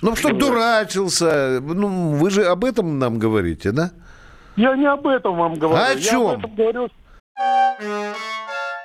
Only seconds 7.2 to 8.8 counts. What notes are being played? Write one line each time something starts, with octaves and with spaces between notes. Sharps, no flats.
B3 C#5 G5
G#3
A3 A4 C#6
C#5 F5 A5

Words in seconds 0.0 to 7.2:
Ну, что дурачился. Ну, вы же об этом нам говорите, да? Я не об этом вам говорю. А о Я чем? об этом говорю,